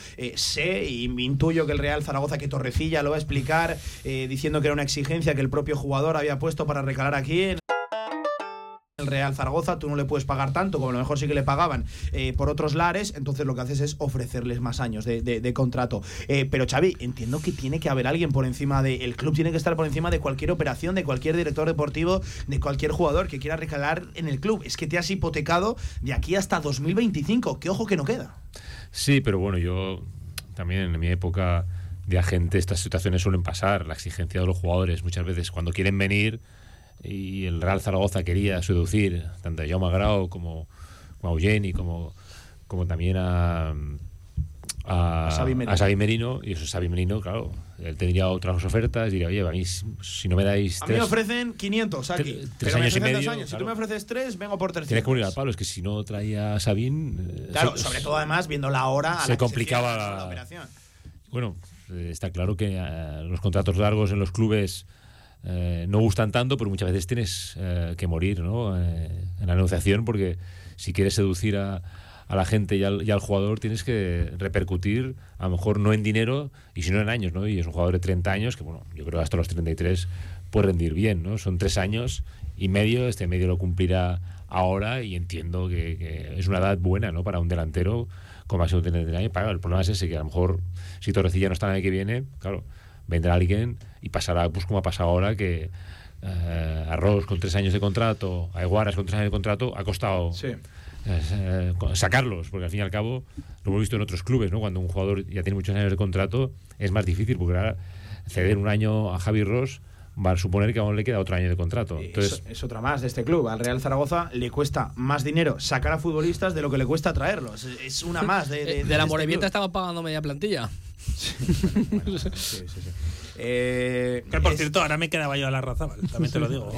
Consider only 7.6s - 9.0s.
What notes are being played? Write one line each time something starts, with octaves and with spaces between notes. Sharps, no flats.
G#4 B4 F5
A3
E3 D#4
D5
G3 A4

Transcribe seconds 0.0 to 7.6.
Eh, sé y intuyo que el Real Zaragoza, que Torrecilla lo va a explicar, eh, diciendo que era una exigencia que el propio jugador había puesto para recalar aquí en